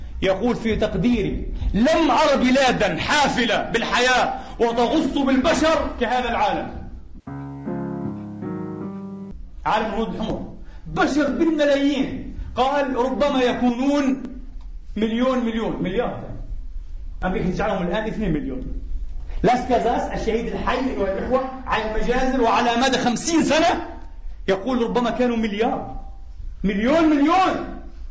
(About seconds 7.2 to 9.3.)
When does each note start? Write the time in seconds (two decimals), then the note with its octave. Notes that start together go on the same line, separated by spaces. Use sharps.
7.27 C#2
7.65 C#3 F3 G#3
8.04 G#2
8.42 D#3 F#3
8.81 G3